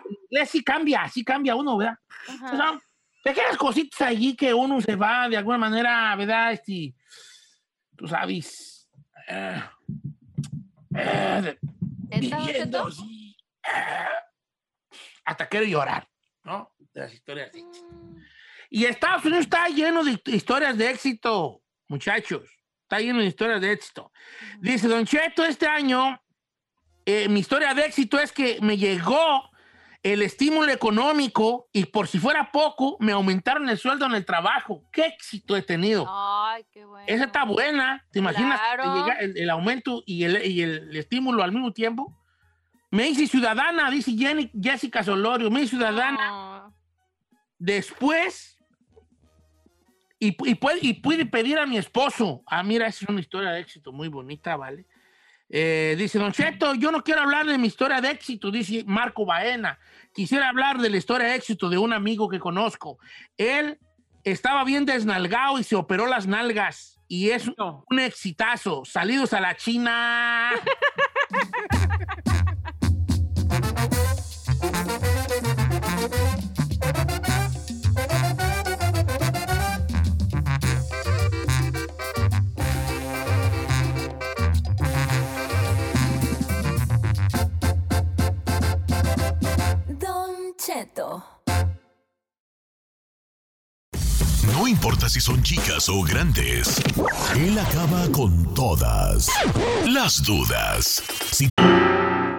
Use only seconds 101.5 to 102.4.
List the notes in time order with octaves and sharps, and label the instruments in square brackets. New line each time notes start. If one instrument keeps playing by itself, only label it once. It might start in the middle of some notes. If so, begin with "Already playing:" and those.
[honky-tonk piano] B1 F#2 F3 G4 E6 F#7